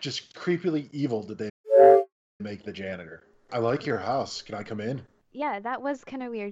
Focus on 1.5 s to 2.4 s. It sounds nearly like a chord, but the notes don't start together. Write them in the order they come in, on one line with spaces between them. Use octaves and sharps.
A4 C#5 G4 F5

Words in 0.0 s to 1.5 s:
just creepily evil did they